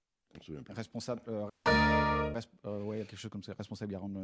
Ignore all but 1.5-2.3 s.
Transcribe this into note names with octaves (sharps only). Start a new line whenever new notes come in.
D2 A#4 D5 D#5 A#5